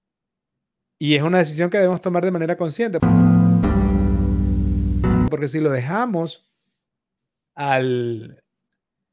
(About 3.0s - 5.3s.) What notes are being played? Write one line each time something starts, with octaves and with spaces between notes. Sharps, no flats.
A2 F3 B3
E1 B1 G2 G3
A1 B2 F#3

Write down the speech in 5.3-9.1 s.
porque si lo dejamos al,